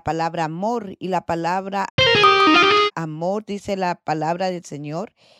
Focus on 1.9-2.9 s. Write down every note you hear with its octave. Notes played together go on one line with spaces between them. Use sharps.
C5
A#4
G#4
G4 D#6
D#6
D#4
F4
G4
G#4